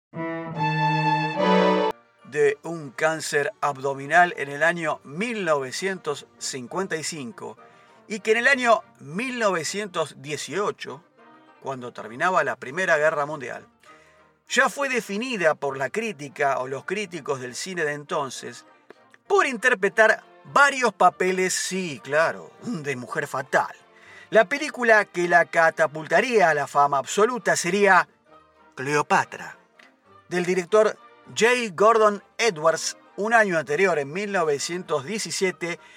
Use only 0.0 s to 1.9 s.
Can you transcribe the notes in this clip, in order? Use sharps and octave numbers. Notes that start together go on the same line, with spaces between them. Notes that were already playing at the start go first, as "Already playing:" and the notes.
E3
D#3 A5
F#3 D#4 A4 B4 C#5 D5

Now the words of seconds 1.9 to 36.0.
de un cáncer abdominal en el año 1955 y que en el año 1918, cuando terminaba la Primera Guerra Mundial, ya fue definida por la crítica o los críticos del cine de entonces por interpretar varios papeles, sí, claro, de mujer fatal. La película que la catapultaría a la fama absoluta sería Cleopatra, del director J. Gordon Edwards, un año anterior, en 1917,